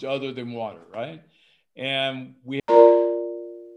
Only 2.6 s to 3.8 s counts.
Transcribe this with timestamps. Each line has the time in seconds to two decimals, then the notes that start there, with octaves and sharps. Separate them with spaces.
2.68 F4 A#4 D5 A#5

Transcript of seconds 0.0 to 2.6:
other than water, right? And we